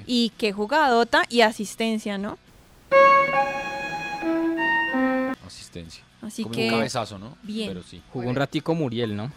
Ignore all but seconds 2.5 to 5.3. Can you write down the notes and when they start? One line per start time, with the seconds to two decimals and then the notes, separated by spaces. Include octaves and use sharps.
2.92 C#5
3.37 G#5
4.25 E4
4.58 A#5
4.90 C4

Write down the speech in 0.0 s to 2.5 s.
Y qué jugadota y asistencia, ¿no?